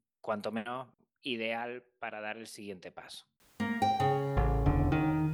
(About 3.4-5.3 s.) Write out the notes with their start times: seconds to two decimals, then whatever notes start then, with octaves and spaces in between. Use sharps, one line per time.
3.60 A#3
3.82 G5
4.00 C#3
4.37 A1
4.66 E1 D3
4.92 D#3